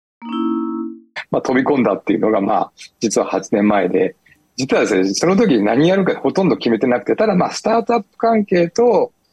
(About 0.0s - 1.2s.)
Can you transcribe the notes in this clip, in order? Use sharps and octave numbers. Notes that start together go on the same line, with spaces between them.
A#3 C#4 D#4 E4